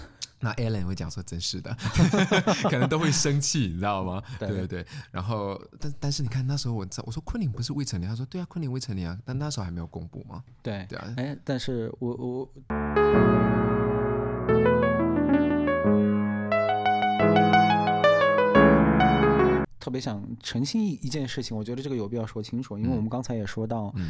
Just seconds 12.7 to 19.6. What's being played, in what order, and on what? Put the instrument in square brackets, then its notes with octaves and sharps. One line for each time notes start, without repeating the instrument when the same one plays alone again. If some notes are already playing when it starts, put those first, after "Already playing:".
Already playing: [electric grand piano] D2 D3 A3
G#4
B1 A2 F#3
E2 B2 A3 A4
B4
C#5
E4
D4
C#4
D4
D4
C#5
G#2 G#3
E5
F#5
F#5
F#5
G#2 E3 G#3 E5
F#5
F#5
G#5
F#5
D5
C#5
B4
C#2 C#3 E3 A3 C#5
F#5
G#4
F#4